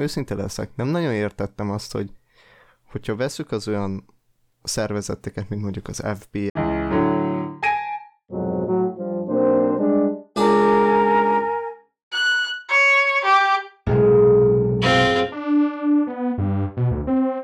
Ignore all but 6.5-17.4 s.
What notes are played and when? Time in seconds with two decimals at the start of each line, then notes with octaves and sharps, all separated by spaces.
6.55 C#2 E3
6.90 A2 D3 F#3
7.63 G#5 A5 G#6 A#6 D7 D#7
8.30 C2 F2 G#2 B2 F#3
8.67 A2 F#3
8.97 G2 F3
9.28 B1 A#3 C4 D4 C5
9.78 G3 G#3 D4
10.36 C#2 D4 A#4 G#5 A5
12.12 F#6
12.69 C#5
13.24 G4
13.86 B1 A2 C3 G#3 G#4 F6
14.82 F#1 F#3 C4 F4
15.32 D4
16.07 B3
16.38 G2
16.77 B2
16.91 D2
17.07 C4